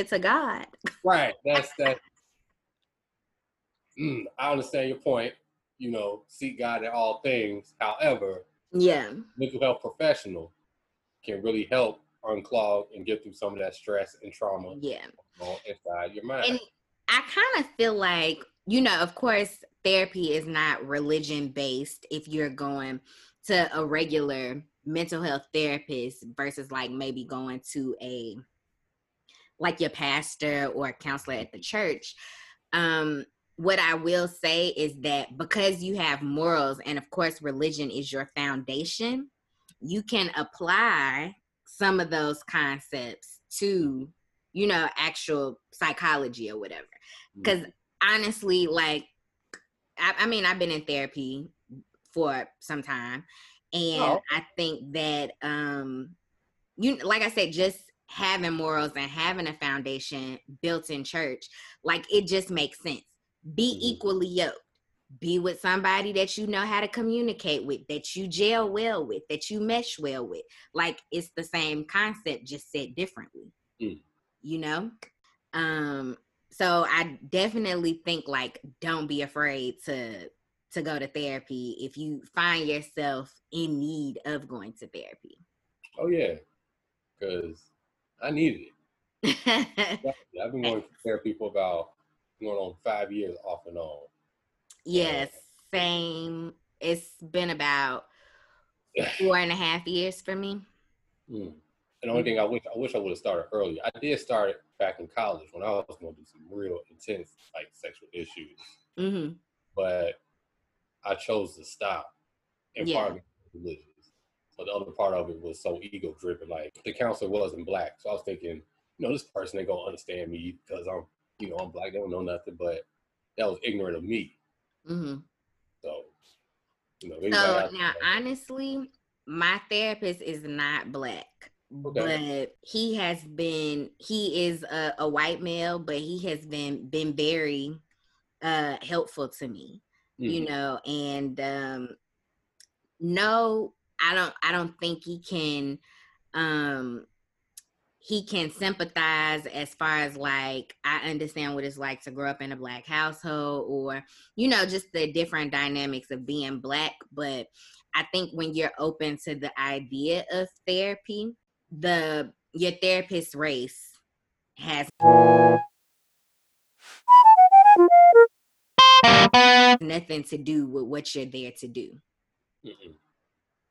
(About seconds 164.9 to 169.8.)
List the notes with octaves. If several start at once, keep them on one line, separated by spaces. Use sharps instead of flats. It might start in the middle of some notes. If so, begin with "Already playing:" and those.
A#2 E3 G#5
B5
A5
F#5
G5
G#5
F4
F5
A#4
C5
G3 A#3
B3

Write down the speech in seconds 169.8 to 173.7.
nothing to do with what you're there to do. mm